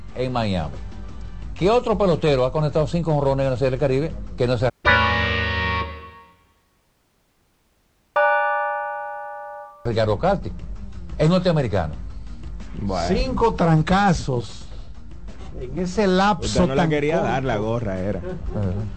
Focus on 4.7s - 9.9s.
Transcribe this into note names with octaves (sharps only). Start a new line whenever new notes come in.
D#2 G#2 A3 C#4 A#4 B4 C#5 D5
D5 G#5 A#5 D6 F#6